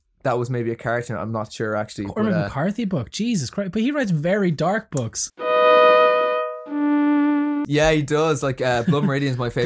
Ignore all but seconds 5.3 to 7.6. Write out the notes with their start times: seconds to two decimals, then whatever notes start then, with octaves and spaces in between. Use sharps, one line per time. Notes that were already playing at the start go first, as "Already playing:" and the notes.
5.44 B4 D#5
6.73 D4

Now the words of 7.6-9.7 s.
yeah, he does. Like uh, Blood Meridian is my favorite.